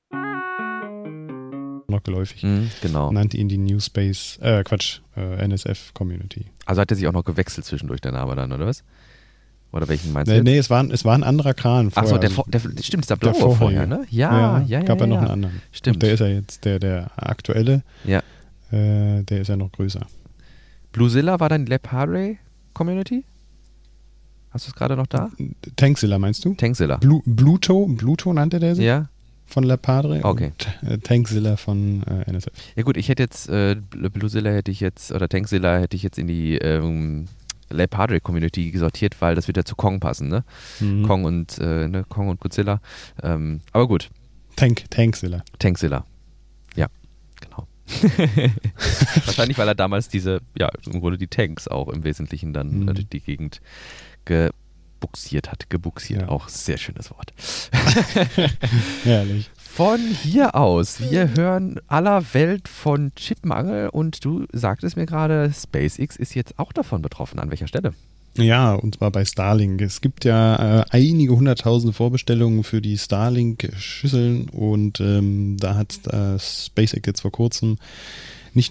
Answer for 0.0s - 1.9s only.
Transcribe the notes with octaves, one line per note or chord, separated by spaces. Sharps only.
C#3 F#4
G#4
F#4
A3
G#3
D#3
C3
C#3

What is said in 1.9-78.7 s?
noch geläufig, Mhm, genau. nannte ihn die New Space, äh, Quatsch, äh, NSF Community. Also hat er sich auch noch gewechselt zwischendurch, der Name dann, oder was? Oder welchen meinst du? Nee, nee es, war, es war ein anderer Kran. Achso, vorher. der, Also der, stimmt, der der blaue vorher, vorherige. ne? Ja, ja, ja. gab ja, ja noch ja. einen anderen. Stimmt. Und der ist ja jetzt, der, der aktuelle, Ja. äh, der ist ja noch größer. Bluezilla war dann die Le Padre Community? Hast du es gerade noch da? Tankzilla meinst du? Tankzilla. Blu, Bluto, Bluto nannte der sich Ja? von Le Padre Okay. und äh, Tankzilla von äh, NSF. Ja gut, ich hätte jetzt, äh, Bluezilla hätte ich jetzt, oder Tankzilla hätte ich jetzt in die ähm, Le Padre Community sortiert, weil das wird ja zu Kong passen, ne? Mhm. Kong und, äh, ne? Kong und Godzilla. Ähm, aber gut, Tank, Tankzilla. Tankzilla. Ja, genau. Wahrscheinlich, weil er damals diese, ja, im Grunde die Tanks auch im Wesentlichen dann Mhm. die Gegend gebuxiert hat. Gebuxiert, Ja. auch sehr schönes Wort. Herrlich. Von hier aus, wir hören aller Welt von Chipmangel und du sagtest mir gerade, SpaceX ist jetzt auch davon betroffen. An welcher Stelle? Ja, und zwar bei Starlink. Es gibt ja äh, einige hunderttausende Vorbestellungen für die Starlink-Schüsseln und ähm, da hat äh, SpaceX jetzt vor kurzem nicht